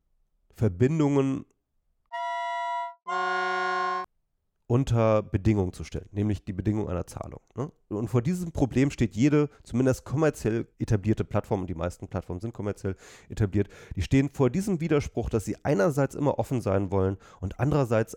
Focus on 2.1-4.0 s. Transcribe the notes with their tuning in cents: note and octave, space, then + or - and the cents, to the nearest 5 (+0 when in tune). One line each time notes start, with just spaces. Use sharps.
F5 -30 B5 -25
F#3 +0 F5 +40 C6 +30